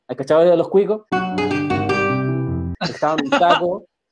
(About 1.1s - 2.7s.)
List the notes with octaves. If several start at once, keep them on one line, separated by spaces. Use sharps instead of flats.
F#3 F#4
G2
G#4
D3 G4
G#1 F#4
G3 G4
C3
E3
F2